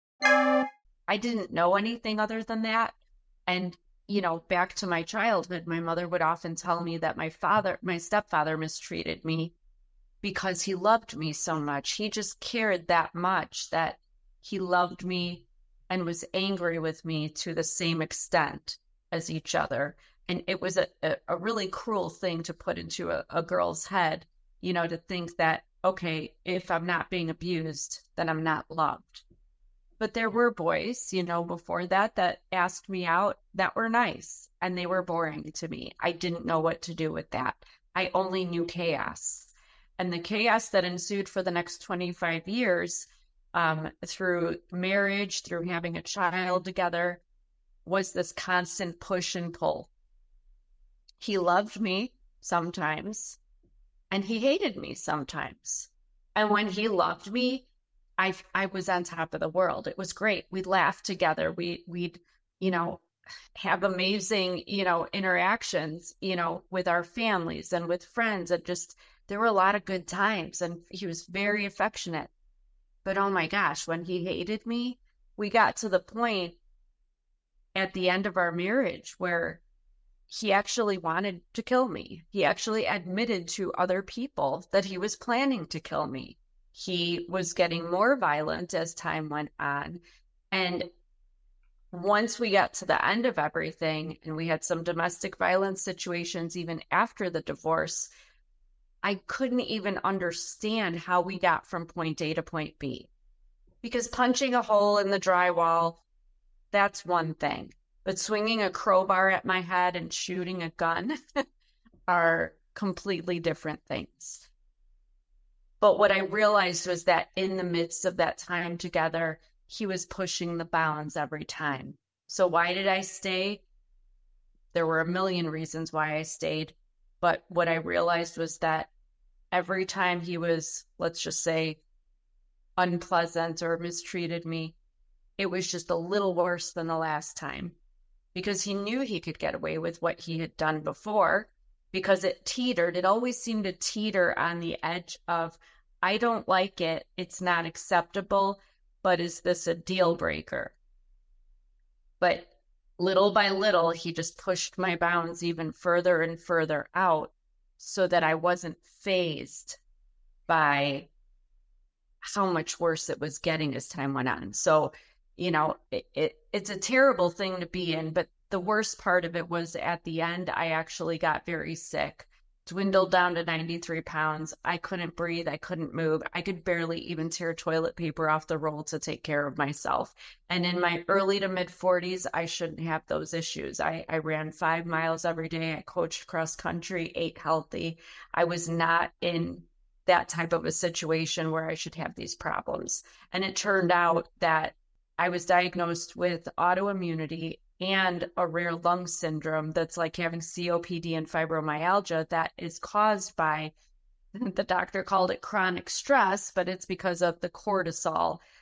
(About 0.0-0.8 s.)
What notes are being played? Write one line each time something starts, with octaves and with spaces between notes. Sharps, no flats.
C4 D5 G#5 C7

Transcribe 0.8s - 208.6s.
I didn't know anything other than that. And, you know, back to my childhood, my mother would often tell me that my father, my stepfather mistreated me because he loved me so much. He just cared that much that he loved me and was angry with me to the same extent as each other. And it was a, a, a really cruel thing to put into a, a girl's head, you know, to think that, okay, if I'm not being abused, then I'm not loved. But there were boys, you know, before that that asked me out that were nice and they were boring to me. I didn't know what to do with that. I only knew chaos. And the chaos that ensued for the next 25 years um, through marriage, through having a child together, was this constant push and pull. He loved me sometimes and he hated me sometimes. And when he loved me, I I was on top of the world. It was great. We'd laugh together. We we'd you know, have amazing, you know, interactions, you know, with our families and with friends. And just, there were a lot of good times. And he was very affectionate. But oh my gosh, when he hated me, we got to the point at the end of our marriage where he actually wanted to kill me. He actually admitted to other people that he was planning to kill me. He was getting more violent as time went on. And once we got to the end of everything and we had some domestic violence situations even after the divorce, I couldn't even understand how we got from point A to point B. Because punching a hole in the drywall, that's one thing. But swinging a crowbar at my head and shooting a gun are completely different things. But what I realized was that in the midst of that time together, he was pushing the bounds every time. So why did I stay? There were a million reasons why I stayed. But what I realized was that every time he was, let's just say, unpleasant or mistreated me, it was just a little worse than the last time because he knew he could get away with what he had done before because it teetered. It always seemed to teeter on the edge of, I don't like it. It's not acceptable but is this a deal breaker? But little by little, he just pushed my bounds even further and further out so that I wasn't phased by how much worse it was getting as time went on. So, you know, it, it, it's a terrible thing to be in, but the worst part of it was at the end, I actually got very sick dwindled down to 93 pounds. I couldn't breathe. I couldn't move. I could barely even tear toilet paper off the roll to take care of myself. And in my early to mid 40s, I shouldn't have those issues. I, I ran five miles every day. I coached cross country, ate healthy. I was not in that type of a situation where I should have these problems. And it turned out that I was diagnosed with autoimmunity and a rare lung syndrome that's like having COPD and fibromyalgia that is caused by the doctor called it chronic stress, but it's because of the cortisol,